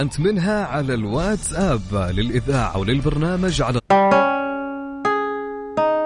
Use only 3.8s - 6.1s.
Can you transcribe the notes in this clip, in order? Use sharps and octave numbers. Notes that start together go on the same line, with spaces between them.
G3
C#4
G#4
D#4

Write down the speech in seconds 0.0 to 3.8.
أنت منها على الواتساب. للإذاعة وللبرنامج على